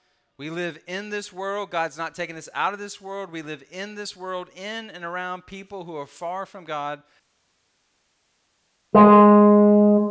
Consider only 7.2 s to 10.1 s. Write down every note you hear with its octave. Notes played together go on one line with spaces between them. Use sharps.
G#3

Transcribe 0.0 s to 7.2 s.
We live in this world. God's not taking us out of this world. We live in this world, in and around people who are far from God,